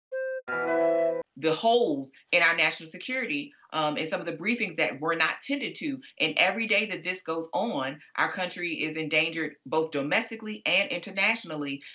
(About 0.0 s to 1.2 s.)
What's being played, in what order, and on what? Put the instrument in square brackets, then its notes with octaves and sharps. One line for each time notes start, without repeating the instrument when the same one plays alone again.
[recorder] C5
[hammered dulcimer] B2 E3 [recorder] F6
[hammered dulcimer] B4 C5 [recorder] E5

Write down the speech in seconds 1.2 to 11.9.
the holes in our national security um, and some of the briefings that were not tended to. And every day that this goes on, our country is endangered both domestically and internationally.